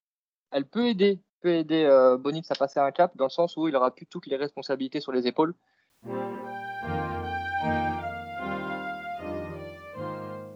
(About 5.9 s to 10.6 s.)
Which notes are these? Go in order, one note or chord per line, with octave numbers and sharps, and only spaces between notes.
A#2 G3 C4
G5
F2 D#3 A#3 F4
G5
F2 D#3 A#3 D#4
F5
D#2 D#3 G3 C4 F4
F2 D#3 G3 D4 F4 D#5
D5
G#2 D#3 A#3 F4 C5